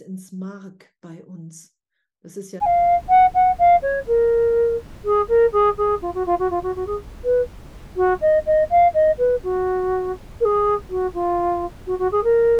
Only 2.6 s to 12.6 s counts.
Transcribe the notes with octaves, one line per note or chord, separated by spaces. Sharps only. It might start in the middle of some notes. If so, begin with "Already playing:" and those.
G#5
F5
F#5
F#5
F5
C#5
A#4
G#4
A#4
G#4
G#4
F4
F#4
F4
F#4
F4
F#4
F#4
G#4
B4
F#4
D#5
D#5
F5
D#5
B4
F#4
A#4
G#4
F#4
F4
F#4
F#4
G#4
A#4